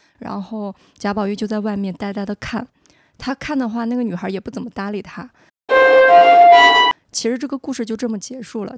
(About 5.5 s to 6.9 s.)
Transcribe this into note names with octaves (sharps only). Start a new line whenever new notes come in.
C5
F5
B5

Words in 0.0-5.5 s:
然后贾宝玉就在外面呆呆的看。他看的话，那个女孩也不怎么搭理他。